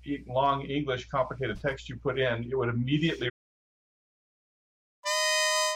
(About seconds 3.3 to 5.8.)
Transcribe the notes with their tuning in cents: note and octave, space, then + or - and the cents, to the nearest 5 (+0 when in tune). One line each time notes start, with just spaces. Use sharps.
D#5 -5 B5 +35